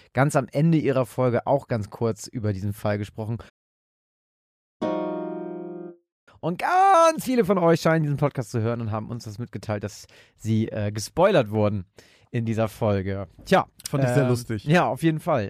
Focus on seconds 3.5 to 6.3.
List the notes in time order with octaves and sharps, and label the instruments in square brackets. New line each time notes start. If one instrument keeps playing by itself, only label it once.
[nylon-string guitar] F3 G3 D#4 F#4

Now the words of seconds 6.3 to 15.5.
Und ganz viele von euch scheinen diesen Podcast zu hören und haben uns das mitgeteilt, dass sie äh, gespoilert wurden. In dieser Folge. Tja. Fand ich sehr ähm, lustig. Ja, auf jeden Fall.